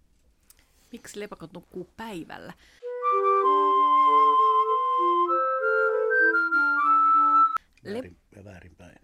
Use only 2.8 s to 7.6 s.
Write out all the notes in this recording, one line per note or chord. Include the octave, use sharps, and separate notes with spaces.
B4
D6
G4
D6
D4 C6
D4
A4
A4
B4 C6
F4
C5 E6
A4 F6
B4
G6
E4
F6
D4 F6
D6
D4 E6
D4